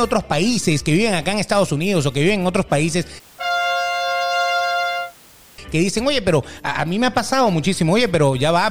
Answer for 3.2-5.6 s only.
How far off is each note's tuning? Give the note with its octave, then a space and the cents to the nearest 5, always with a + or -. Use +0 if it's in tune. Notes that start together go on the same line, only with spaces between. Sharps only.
C5 +45 F5 +0